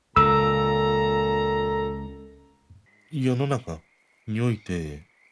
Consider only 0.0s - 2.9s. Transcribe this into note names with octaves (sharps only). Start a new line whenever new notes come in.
C#2 A#2 A4 A#5 E6